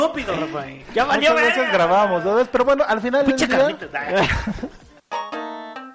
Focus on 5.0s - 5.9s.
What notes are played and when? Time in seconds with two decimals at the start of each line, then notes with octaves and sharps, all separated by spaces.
5.12 G#3 A#5 B5 C#6
5.32 A3 A#3 D#4
5.76 C4